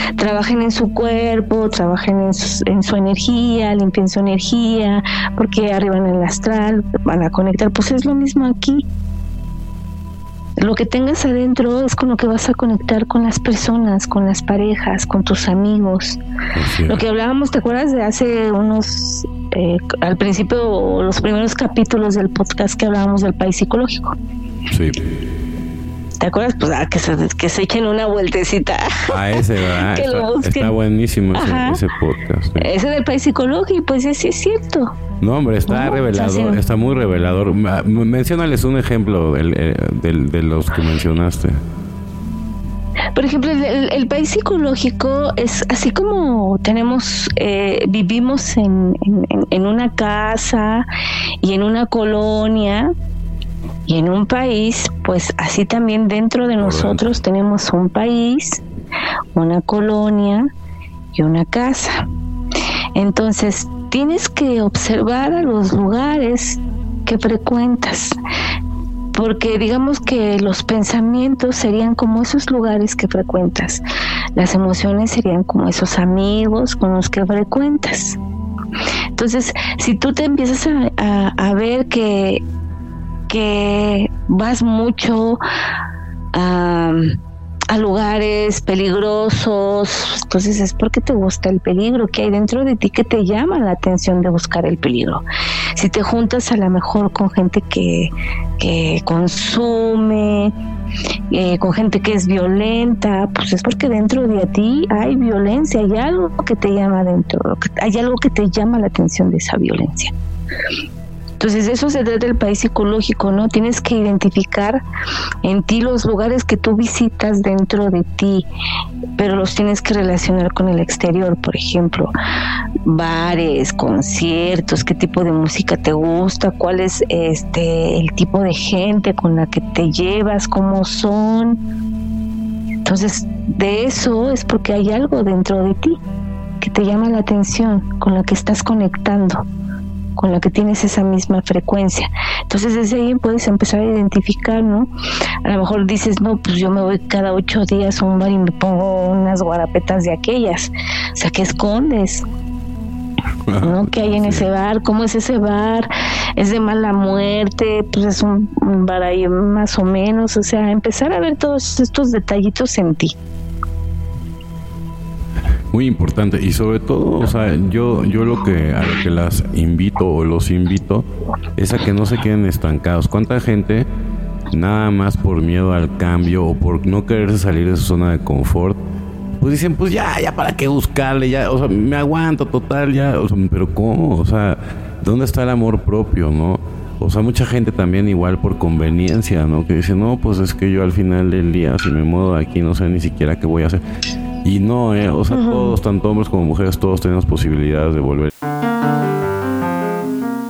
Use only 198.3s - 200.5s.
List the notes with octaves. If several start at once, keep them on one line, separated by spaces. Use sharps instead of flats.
D3
A#3
D3
G3
G2
C4
F3
G#3
C3
A#3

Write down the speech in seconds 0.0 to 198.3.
trabajen en su cuerpo, trabajen en su, en su, energía, limpien su energía, porque arriba en el astral van a conectar, pues es lo mismo aquí lo que tengas adentro es con lo que vas a conectar con las personas, con las parejas, con tus amigos. Lo que hablábamos, ¿te acuerdas de hace unos, eh, al principio, los primeros capítulos del podcast que hablábamos del país psicológico? Sí. ¿Te acuerdas? Pues ah, que, se, que se echen una vueltecita. Ah, ese, ¿verdad? está, buenísimo ese, podcast. Ese del país psicológico, pues sí es cierto. No, hombre, está revelador, está muy revelador. Menciónales un ejemplo de los que mencionaste. Por ejemplo, el, país psicológico es así como tenemos, eh, vivimos en, en, una casa y en una colonia y en un país, pues así también dentro de nosotros tenemos un país, una colonia y una casa. Entonces, tienes que observar a los lugares que frecuentas, porque digamos que los pensamientos serían como esos lugares que frecuentas, las emociones serían como esos amigos con los que frecuentas. Entonces, si tú te empiezas a, ver que, que vas mucho a lugares peligrosos. Entonces es porque te gusta el peligro que hay dentro de ti que te llama la atención de buscar el peligro. Si te juntas a lo mejor con gente que, que consume, eh, con gente que es violenta, pues es porque dentro de ti hay violencia, hay algo que te llama dentro, hay algo que te llama la atención de esa violencia. Entonces, eso se trata del país psicológico, ¿no? Tienes que identificar en ti los lugares que tú visitas dentro de ti, pero los tienes que relacionar con el exterior, por ejemplo, bares, conciertos, qué tipo de música te gusta, cuál es este el tipo de gente con la que te llevas, cómo son. Entonces, de eso es porque hay algo dentro de ti que te llama la atención, con la que estás conectando con la que tienes esa misma frecuencia. Entonces desde ahí puedes empezar a identificar, ¿no? A lo mejor dices, no, pues yo me voy cada ocho días a un bar y me pongo unas guarapetas de aquellas. O sea, ¿qué escondes? ¿no? ¿Qué hay en ese bar? ¿Cómo es ese bar? ¿Es de mala muerte? Pues es un, un bar ahí más o menos. O sea, empezar a ver todos estos detallitos en ti. Muy importante y sobre todo, o sea, yo yo lo que a lo que las invito o los invito es a que no se queden estancados. ¿Cuánta gente nada más por miedo al cambio o por no quererse salir de su zona de confort, pues dicen, pues ya, ya para qué buscarle, ya, o sea, me aguanto total, ya, o sea, pero ¿cómo? O sea, ¿dónde está el amor propio, no? O sea, mucha gente también igual por conveniencia, ¿no? Que dice, no, pues es que yo al final del día, si me muevo de aquí, no sé ni siquiera qué voy a hacer. Y no, eh, o sea, todos, tanto hombres como mujeres, todos tenemos posibilidades de volver